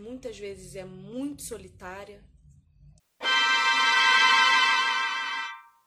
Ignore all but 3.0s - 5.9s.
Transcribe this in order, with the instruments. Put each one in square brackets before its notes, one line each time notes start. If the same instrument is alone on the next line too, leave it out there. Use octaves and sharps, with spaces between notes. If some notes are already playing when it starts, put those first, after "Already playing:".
[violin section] A#5 C6 D6 E6 G6 B6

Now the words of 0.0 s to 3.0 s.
muitas vezes é muito solitária.